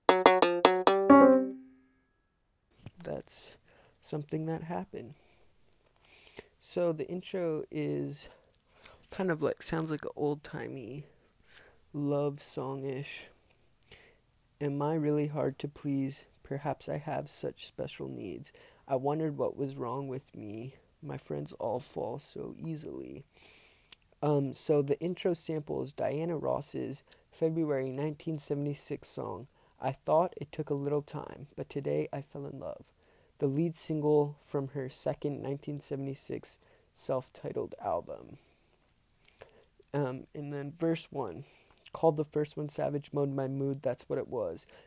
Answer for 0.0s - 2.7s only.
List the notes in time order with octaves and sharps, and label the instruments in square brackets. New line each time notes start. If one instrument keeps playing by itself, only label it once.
[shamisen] F#3
F#3
F3
F#3
G3
[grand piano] C#4
C4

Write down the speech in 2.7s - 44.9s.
that's something that happened. So the intro is kind of like sounds like an old-timey love songish. Am i really hard to please Perhaps I have such special needs. I wondered what was wrong with me. My friends all fall so easily. Um, so the intro sample is Diana Ross's February 1976 song, I Thought It Took a Little Time, but Today I Fell in Love, the lead single from her second 1976 self titled album. Um, and then verse 1 called the first one Savage Mode My Mood, that's what it was.